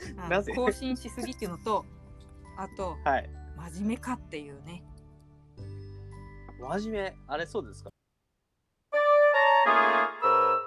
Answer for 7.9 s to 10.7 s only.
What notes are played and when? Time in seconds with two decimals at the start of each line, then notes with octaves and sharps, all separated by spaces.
8.93 D5
9.34 C#5 A5 A#5
9.65 A3 A#3 C#4 D#4 F4 G#4
10.22 G#2 A#4 B4 C#5 E6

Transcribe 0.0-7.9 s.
あなぜ？更新しすぎっていうのと、あと、はい。真面目かっていうね。真面目、あれそうですか？